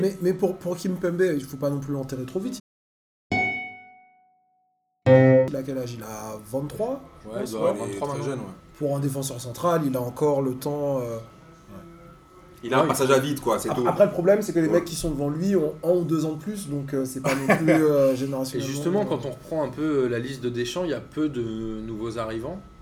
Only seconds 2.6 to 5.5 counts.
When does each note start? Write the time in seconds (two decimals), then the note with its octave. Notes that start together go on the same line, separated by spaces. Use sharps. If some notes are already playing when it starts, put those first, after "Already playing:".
3.32 F#5
5.06 C3